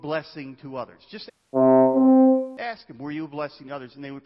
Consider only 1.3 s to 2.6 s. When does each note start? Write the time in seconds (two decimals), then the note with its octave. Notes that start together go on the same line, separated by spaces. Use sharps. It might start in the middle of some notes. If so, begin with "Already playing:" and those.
1.55 C3
1.95 C4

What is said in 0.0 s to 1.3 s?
blessing to others? Just